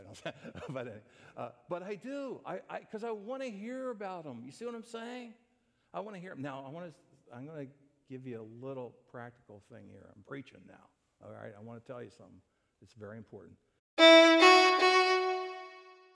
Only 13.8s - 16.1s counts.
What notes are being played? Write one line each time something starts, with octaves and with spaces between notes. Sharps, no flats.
E4
F#4
F#4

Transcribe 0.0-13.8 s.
I don't. but anyway, uh, but I do. I because I, I want to hear about them. You see what I'm saying? I want to hear them. Now I want to. I'm going to give you a little practical thing here. I'm preaching now. All right. I want to tell you something. It's very important.